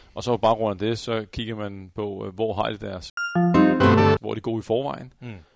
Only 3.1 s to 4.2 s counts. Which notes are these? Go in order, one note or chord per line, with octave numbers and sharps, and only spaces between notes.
F6
F3
G3 C4 D#4 F4
G2 B2 A3 B3 C4 F#4
D3 A3 G4 A4 D5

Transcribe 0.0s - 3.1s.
Og så på baggrund af det, så kigger man på, øh, hvor har de deres,